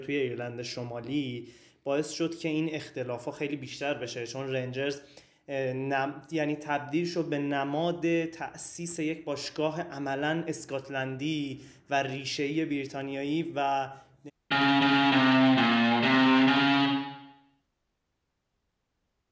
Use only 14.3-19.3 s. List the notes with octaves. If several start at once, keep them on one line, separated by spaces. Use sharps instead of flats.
C#3
C#3
C3
A#2
C3
C#3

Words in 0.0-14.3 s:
توی ایرلند شمالی باعث شد که این اختلاف ها خیلی بیشتر بشه چون رنجرز نم... یعنی تبدیل شد به نماد تأسیس یک باشگاه عملا اسکاتلندی و ریشه‌ای بریتانیایی و